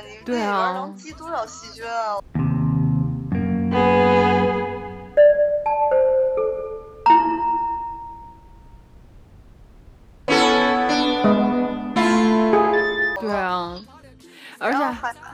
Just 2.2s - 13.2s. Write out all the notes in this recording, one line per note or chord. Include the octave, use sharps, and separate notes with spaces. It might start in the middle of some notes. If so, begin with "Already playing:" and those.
D#2 C3
F#2 A#3
B3 G#4
D5
A5
C5
A4
E4 A#5
B3 C#4 E4 A4
D4
G#3 D#5
A3 E4 F4
G#4
A6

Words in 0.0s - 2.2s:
你这里对啊边能积多少细菌啊？